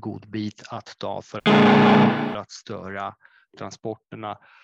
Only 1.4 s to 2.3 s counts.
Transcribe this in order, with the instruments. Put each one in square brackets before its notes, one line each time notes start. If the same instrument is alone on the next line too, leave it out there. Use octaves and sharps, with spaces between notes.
[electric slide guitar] A#2 D3 G#3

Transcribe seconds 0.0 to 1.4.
god bit att ta för